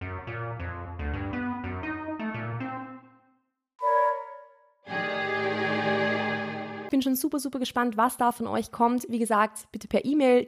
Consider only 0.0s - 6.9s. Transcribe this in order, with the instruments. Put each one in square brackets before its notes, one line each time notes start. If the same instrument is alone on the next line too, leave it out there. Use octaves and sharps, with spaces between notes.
[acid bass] F#2
A#2
F2
D2
G2
B3
F#2
D#4
A3
A#2
C4
[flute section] A#4 C#5 D5 [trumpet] B5
[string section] A2 D#3 G4 G#4 D5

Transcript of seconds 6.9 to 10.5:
bin schon super, super gespannt, was da von euch kommt. Wie gesagt, bitte per E-Mail,